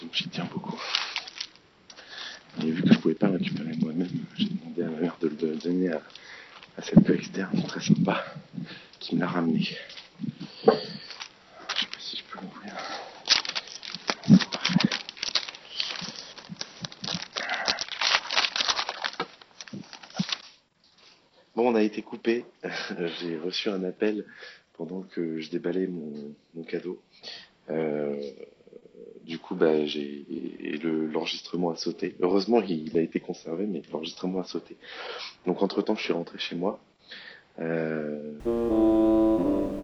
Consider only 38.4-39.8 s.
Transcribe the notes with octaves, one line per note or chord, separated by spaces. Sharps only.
A#2
A2
F2
G2